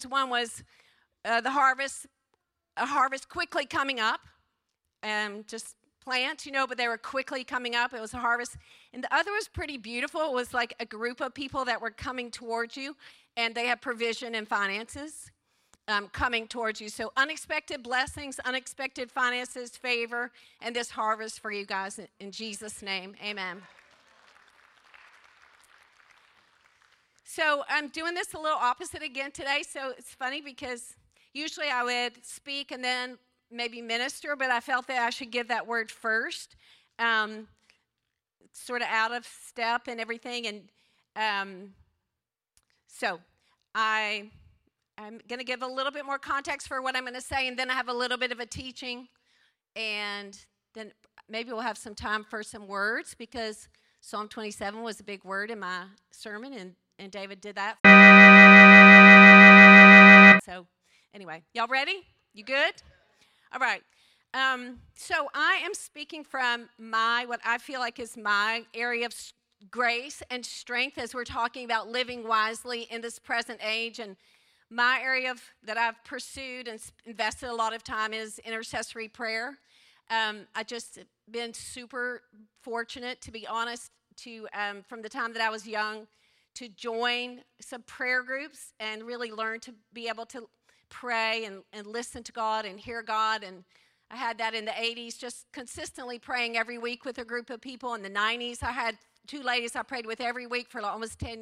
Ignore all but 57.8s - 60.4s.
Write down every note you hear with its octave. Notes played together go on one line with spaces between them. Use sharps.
G3 B4 D#5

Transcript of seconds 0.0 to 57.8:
One was uh, the harvest, a harvest quickly coming up, and just plants, you know, but they were quickly coming up. It was a harvest. And the other was pretty beautiful. It was like a group of people that were coming towards you, and they had provision and finances um, coming towards you. So, unexpected blessings, unexpected finances, favor, and this harvest for you guys in, in Jesus' name. Amen. So, I'm doing this a little opposite again today. So, it's funny because usually I would speak and then maybe minister, but I felt that I should give that word first. Um, sort of out of step and everything. And um, so, I I'm going to give a little bit more context for what I'm going to say, and then I have a little bit of a teaching, and then maybe we'll have some time for some words because Psalm 27 was a big word in my sermon, and, and David did that.